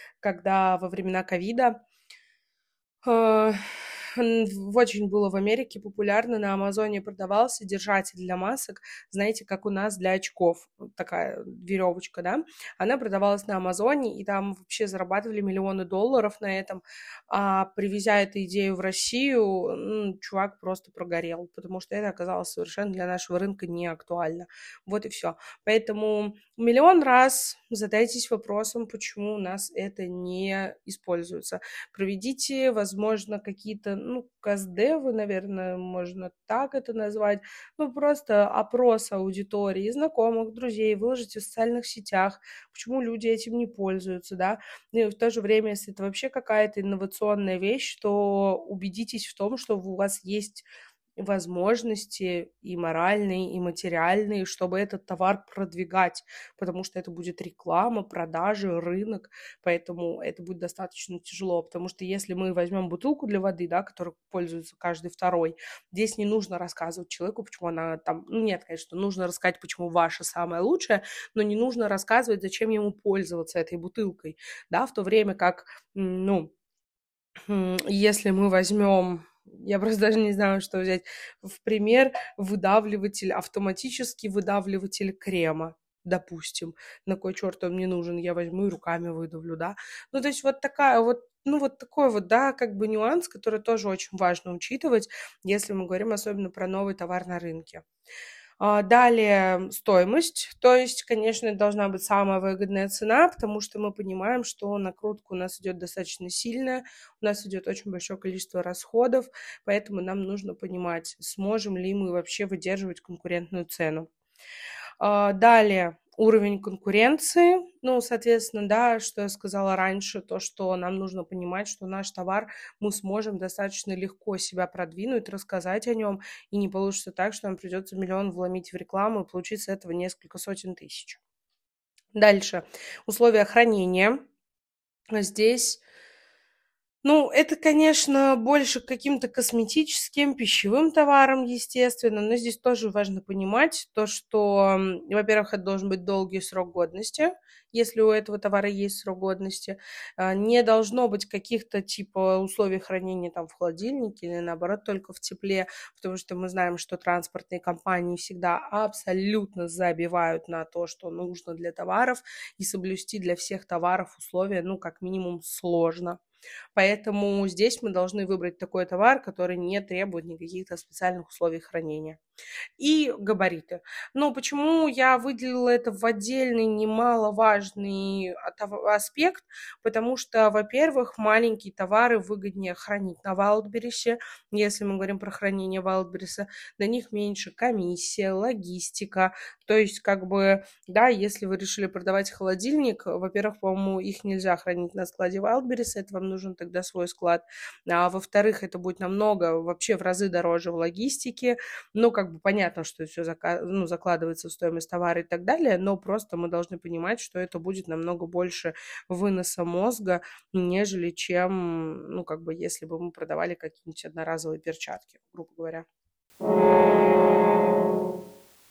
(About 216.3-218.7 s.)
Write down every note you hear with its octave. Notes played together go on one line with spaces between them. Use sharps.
D2 A2 F3 F#3 G#3 D#5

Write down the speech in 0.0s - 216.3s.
когда во времена ковида э, очень было в Америке популярно, на Амазоне продавался держатель для масок, знаете, как у нас для очков, такая веревочка, да, она продавалась на Амазоне, и там вообще зарабатывали миллионы долларов на этом, а привезя эту идею в Россию, ну, чувак просто прогорел, потому что это оказалось совершенно для нашего рынка не актуально. Вот и все. Поэтому миллион раз задайтесь вопросом, почему у нас это не используется. Проведите, возможно, какие-то ну, каздевы, наверное, можно так это назвать, ну, просто опрос аудитории, знакомых, друзей, выложите в социальных сетях, почему люди этим не пользуются, да, ну, и в то же время, если это вообще какая-то инновационная вещь, то убедитесь в том, что у вас есть возможности и моральные, и материальные, чтобы этот товар продвигать, потому что это будет реклама, продажи, рынок, поэтому это будет достаточно тяжело, потому что если мы возьмем бутылку для воды, да, которой пользуется каждый второй, здесь не нужно рассказывать человеку, почему она там, ну нет, конечно, нужно рассказать, почему ваша самая лучшая, но не нужно рассказывать, зачем ему пользоваться этой бутылкой, да, в то время как, ну, если мы возьмем я просто даже не знаю, что взять. В пример выдавливатель, автоматический выдавливатель крема допустим, на кой черт он мне нужен, я возьму и руками выдавлю, да. Ну, то есть вот такая вот, ну, вот такой вот, да, как бы нюанс, который тоже очень важно учитывать, если мы говорим особенно про новый товар на рынке. А, далее стоимость, то есть, конечно, должна быть самая выгодная цена, потому что мы понимаем, что накрутка у нас идет достаточно сильная, у нас идет очень большое количество расходов, поэтому нам нужно понимать, сможем ли мы вообще выдерживать конкурентную цену. А, далее, уровень конкуренции. Ну, соответственно, да, что я сказала раньше, то, что нам нужно понимать, что наш товар мы сможем достаточно легко себя продвинуть, рассказать о нем, и не получится так, что нам придется миллион вломить в рекламу и получить с этого несколько сотен тысяч. Дальше. Условия хранения. Здесь ну, это, конечно, больше каким-то косметическим, пищевым товарам, естественно, но здесь тоже важно понимать то, что, во-первых, это должен быть долгий срок годности, если у этого товара есть срок годности. А, не должно быть каких-то типа условий хранения там в холодильнике или наоборот только в тепле, потому что мы знаем, что транспортные компании всегда абсолютно забивают на то, что нужно для товаров, и соблюсти для всех товаров условия, ну, как минимум, сложно. Поэтому здесь мы должны выбрать такой товар, который не требует никаких специальных условий хранения. И габариты. Но почему я выделила это в отдельный немаловажный аспект? Потому что, во-первых, маленькие товары выгоднее хранить на Wildberries. Если мы говорим про хранение Wildberries, на них меньше комиссия, логистика. То есть, как бы, да, если вы решили продавать холодильник, во-первых, по-моему, их нельзя хранить на складе Wildberries, это вам нужен тогда свой склад. А во-вторых, это будет намного, вообще в разы дороже в логистике. Ну, как бы понятно, что все зака- ну, закладывается в стоимость товара и так далее, но просто мы должны понимать, что это будет намного больше выноса мозга, нежели чем, ну, как бы, если бы мы продавали какие-нибудь одноразовые перчатки, грубо говоря.